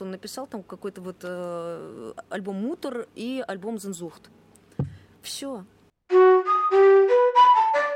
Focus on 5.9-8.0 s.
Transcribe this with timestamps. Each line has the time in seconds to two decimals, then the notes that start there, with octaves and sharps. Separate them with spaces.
6.10 F#4
6.46 D#6
6.70 G4
7.08 B4
7.34 B5
7.54 A5
7.73 D5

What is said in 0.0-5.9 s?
он написал там какой-то вот э, альбом «Mutter» и альбом «Sehnsucht». Все.